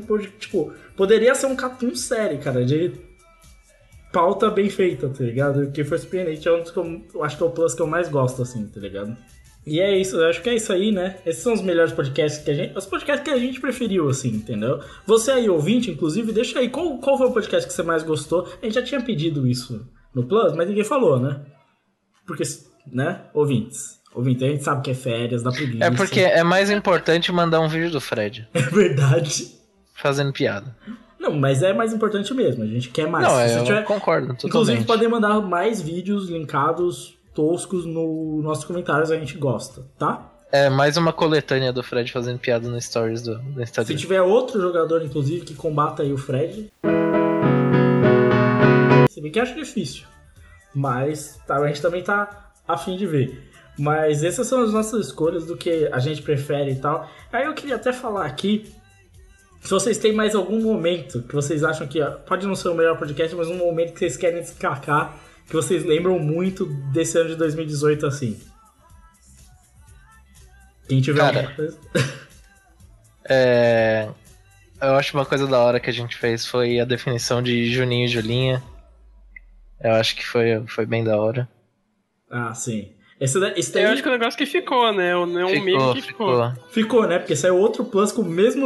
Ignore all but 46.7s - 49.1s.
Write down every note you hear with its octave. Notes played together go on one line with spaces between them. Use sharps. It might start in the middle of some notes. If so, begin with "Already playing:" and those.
E3 G#3 E4 B4
E3 G#3 E4 B4
C#3 F#3 B3
C#3 F#3 B3
B2 G#3 B3 F#4
B2 G#3 B3 F#4
C#3 G#3 B3 F#4 B4
C#3 G#3 B3 F#4 B4